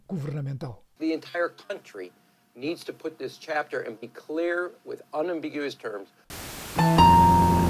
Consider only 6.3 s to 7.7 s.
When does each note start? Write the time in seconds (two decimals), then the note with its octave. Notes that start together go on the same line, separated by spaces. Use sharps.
6.79 E3 A5
6.98 D#1 F2 A#5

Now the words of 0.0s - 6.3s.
governamental. The entire country needs to put this chapter and be clear with unambiguous terms.